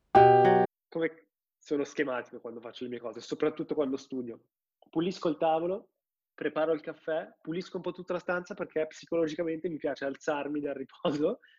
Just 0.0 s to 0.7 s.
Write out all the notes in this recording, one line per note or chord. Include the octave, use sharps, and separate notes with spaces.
B2 G4
F#3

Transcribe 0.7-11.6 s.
come sono schematico quando faccio le mie cose, soprattutto quando studio. Pulisco il tavolo, preparo il caffè, pulisco un po' tutta la stanza perché psicologicamente mi piace alzarmi dal riposo